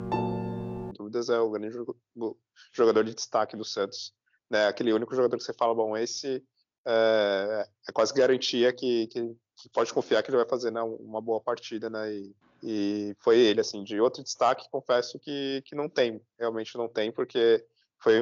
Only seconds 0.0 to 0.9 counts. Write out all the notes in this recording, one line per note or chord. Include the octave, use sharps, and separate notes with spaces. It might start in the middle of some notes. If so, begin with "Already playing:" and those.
Already playing: A#2 F#3
A#2 F#3 A5